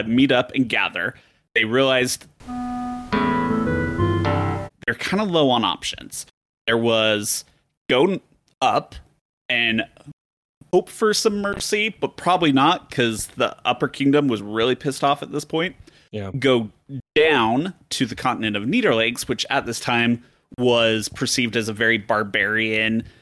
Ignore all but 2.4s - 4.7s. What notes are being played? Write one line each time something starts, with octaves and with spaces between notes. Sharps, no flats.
B3
E2 A2 G#3 C#4 B5
A3 A4
F1 D#3 B4
G2 D#3 E3 F4
C2 D3 A4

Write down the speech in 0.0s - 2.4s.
meet up and gather. They realized